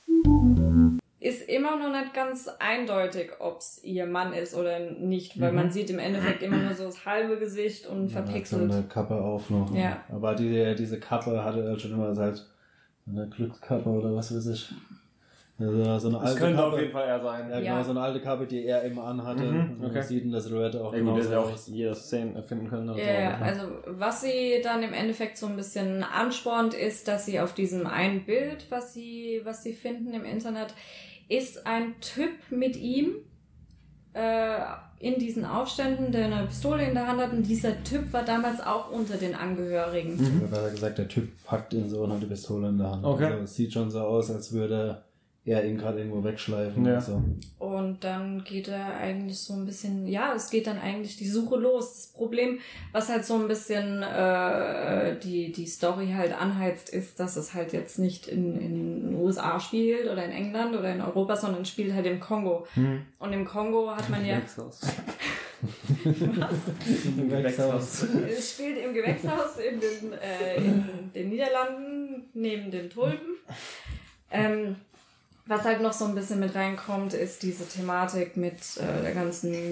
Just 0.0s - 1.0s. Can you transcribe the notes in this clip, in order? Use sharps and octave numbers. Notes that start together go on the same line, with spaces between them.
E4
F#1 D4
B3
E2 F#3
B3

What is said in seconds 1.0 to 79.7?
ist immer noch nicht ganz eindeutig, ob's ihr Mann ist oder nicht, weil Mhm. man sieht im Endeffekt immer nur so das halbe Gesicht und hat so verpixelt. eine Kappe auf noch. Ja. Aber die, diese Kappe hatte er schon immer seit eine Glückskappe oder was weiß ich. Also so eine Das alte könnte Kappe. auf jeden Fall er sein. Ja, Ja. genau, so eine alte Kappe, die er immer anhatte. Mhm, Und man okay. sieht in der Silhouette auch Ja, genauso hätte auch jeder Szene erfinden können. oder Ja, so, ja, also was sie dann im Endeffekt so ein bisschen anspornt, ist, dass sie auf diesem einen Bild, was sie, was sie finden im Internet, ist ein Typ mit ihm äh, in diesen Aufständen, der eine Pistole in der Hand hat. Und dieser Typ war damals auch unter den Angehörigen. Mhm. Oder besser gesagt, der Typ packt ihn so und hat die Pistole in der Hand. Okay. Also, es sieht schon so aus, als würde er ihn gerade irgendwo wegschleifen. Ja. Und so. Und dann geht er eigentlich so ein bisschen, ja, es geht dann eigentlich die Suche los. Das Problem, was halt so ein bisschen äh, die, die Story halt anheizt, ist, dass es halt jetzt nicht in, in den USA spielt oder in England oder in Europa, sondern spielt halt im Kongo. Hm. Und im Kongo hat man ja, Gewächshaus. Im Gewächshaus. es spielt im Gewächshaus in den, äh, in den Niederlanden neben den Tulpen. Ähm, was halt noch so ein bisschen mit reinkommt, ist diese Thematik mit äh, der ganzen